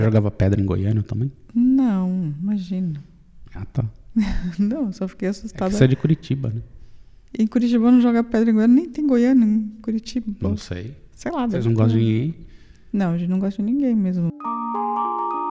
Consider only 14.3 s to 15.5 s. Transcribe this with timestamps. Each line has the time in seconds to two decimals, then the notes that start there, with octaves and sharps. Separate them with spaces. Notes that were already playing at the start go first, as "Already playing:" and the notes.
Already playing: D4
14.40 D#6
14.44 A#3 A#5 D6
14.74 G#4 G#5 C6
14.96 A#5 D6
15.05 F4
15.18 A#5 D6
15.31 D4 D#6